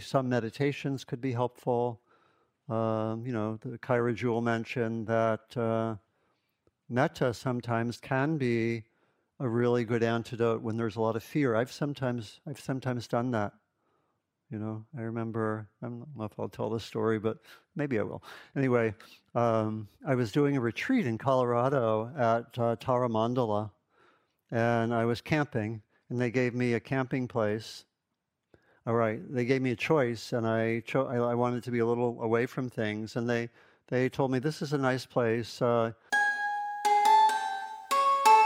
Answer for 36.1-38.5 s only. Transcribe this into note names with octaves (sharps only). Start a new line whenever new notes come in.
G#5
G#4
A5
G5
C#5
A4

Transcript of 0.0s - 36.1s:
Some meditations could be helpful. Um, you know, the Kyra Jewel mentioned that uh, metta sometimes can be a really good antidote when there's a lot of fear. I've sometimes I've sometimes done that. You know, I remember I don't know if I'll tell this story, but maybe I will. Anyway, um, I was doing a retreat in Colorado at uh, Tara Mandala, and I was camping, and they gave me a camping place. All right, they gave me a choice, and I cho- I, wanted to be a little away from things, and they they told me this is a nice place. Uh,